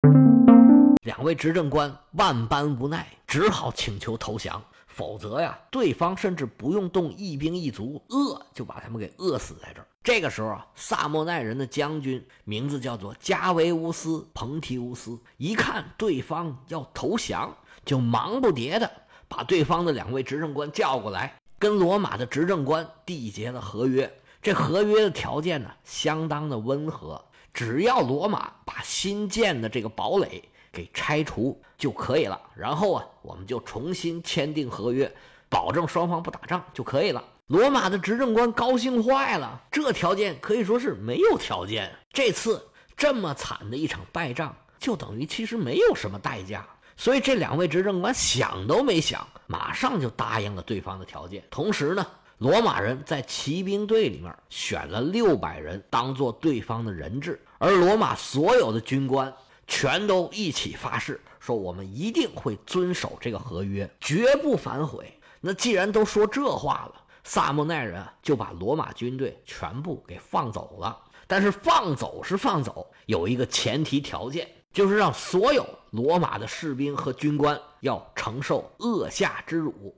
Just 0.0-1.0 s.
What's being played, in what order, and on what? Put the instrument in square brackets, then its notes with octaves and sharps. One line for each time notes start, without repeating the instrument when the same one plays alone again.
[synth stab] D3 [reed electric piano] C4
[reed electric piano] C4
A#3
[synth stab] A#3 [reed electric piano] C4
[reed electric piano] D4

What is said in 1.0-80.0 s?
两位执政官万般无奈，只好请求投降。否则呀，对方甚至不用动一兵一卒，饿就把他们给饿死在这儿。这个时候啊，萨莫奈人的将军名字叫做加维乌斯·彭提乌斯，一看对方要投降，就忙不迭的把对方的两位执政官叫过来，跟罗马的执政官缔结了合约。这合约的条件呢，相当的温和，只要罗马把新建的这个堡垒。给拆除就可以了，然后啊，我们就重新签订合约，保证双方不打仗就可以了。罗马的执政官高兴坏了，这条件可以说是没有条件。这次这么惨的一场败仗，就等于其实没有什么代价，所以这两位执政官想都没想，马上就答应了对方的条件。同时呢，罗马人在骑兵队里面选了六百人当做对方的人质，而罗马所有的军官。全都一起发誓说，我们一定会遵守这个合约，绝不反悔。那既然都说这话了，萨莫奈人就把罗马军队全部给放走了。但是放走是放走，有一个前提条件，就是让所有罗马的士兵和军官要承受恶下之辱。